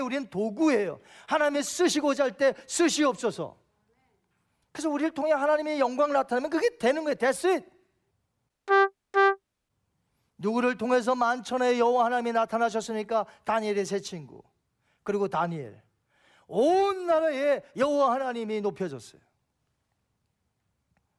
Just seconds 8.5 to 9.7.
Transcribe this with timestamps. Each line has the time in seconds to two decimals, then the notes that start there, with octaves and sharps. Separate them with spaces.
8.70 G4
9.16 G4